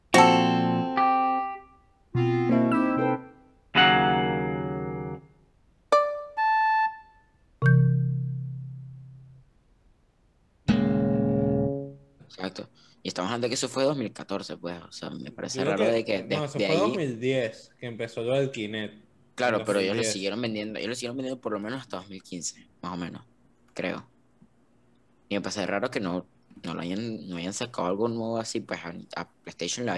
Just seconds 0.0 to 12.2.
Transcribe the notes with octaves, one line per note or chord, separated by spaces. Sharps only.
A#2 F3 C4 F#4 A4
G4
B2 B3 C4 F4
B2 A#3 C4 E4
C4 D#4 E4 G4 E6
C3 A4 B4 C5 G5
D#2 C#3 F#3 A#3 F#5
D5
A5
C3 E3 G6
D#1 C#3 G#3 A#3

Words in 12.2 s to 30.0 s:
Exacto. Y estamos hablando de que eso fue 2014, pues, o sea, me parece raro de que no, eso desde fue ahí, 2010 que empezó lo del Kinect. claro, pero ellos lo 2010. siguieron vendiendo, ellos lo siguieron vendiendo por lo menos hasta 2015, más o menos, creo. Y me parece raro que no, no lo hayan, no hayan sacado algo nuevo así, pues a, a PlayStation le va